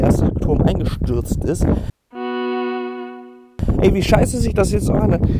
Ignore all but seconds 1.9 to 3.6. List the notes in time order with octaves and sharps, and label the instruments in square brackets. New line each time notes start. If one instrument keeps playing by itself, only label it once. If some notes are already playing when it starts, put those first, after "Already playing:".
[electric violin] B3 F#4